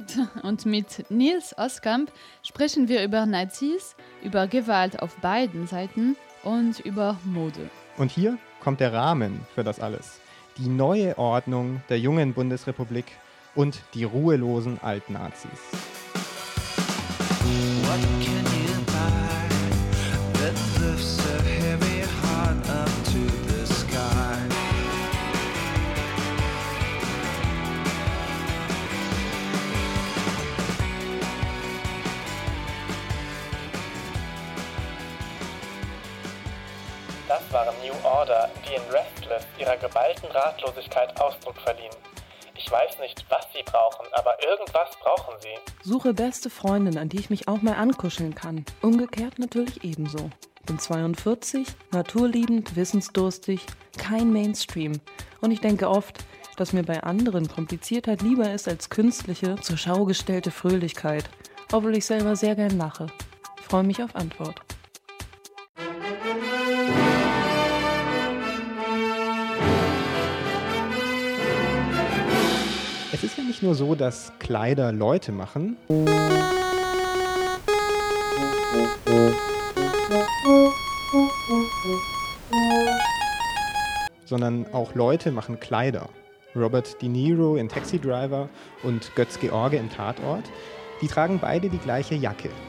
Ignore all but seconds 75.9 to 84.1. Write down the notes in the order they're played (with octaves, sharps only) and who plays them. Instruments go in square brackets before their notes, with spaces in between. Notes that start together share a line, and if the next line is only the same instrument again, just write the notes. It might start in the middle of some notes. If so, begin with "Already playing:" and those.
Already playing: [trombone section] D#3
[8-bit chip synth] G#4
F#4
G#4
[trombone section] C#3
A#2
[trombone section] A#2 [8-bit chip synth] G#4
[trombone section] C#3 [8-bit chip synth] F#4
[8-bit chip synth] G#4
[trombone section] G#3 [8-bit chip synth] G#4
[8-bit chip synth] A#5
[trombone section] C#4 [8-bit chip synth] C#6
[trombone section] C#4
A#3
F#3
[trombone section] A#3 [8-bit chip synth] A#5
[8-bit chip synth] G#5
F#5
G#5
A#5
G#5
A#5
G#5
G#5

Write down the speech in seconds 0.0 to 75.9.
Und mit Nils Oskamp sprechen wir über Nazis, über Gewalt auf beiden Seiten und über Mode. Und hier kommt der Rahmen für das alles. Die neue Ordnung der jungen Bundesrepublik und die ruhelosen Altnazis. What Order, die in Restless ihrer geballten Ratlosigkeit Ausdruck verliehen. Ich weiß nicht, was sie brauchen, aber irgendwas brauchen sie. Suche beste Freundin, an die ich mich auch mal ankuscheln kann. Umgekehrt natürlich ebenso. Bin 42, naturliebend, wissensdurstig, kein Mainstream. Und ich denke oft, dass mir bei anderen Kompliziertheit lieber ist als künstliche, zur Schau gestellte Fröhlichkeit. Obwohl ich selber sehr gern lache. Freue mich auf Antwort. Nur so, dass Kleider Leute machen,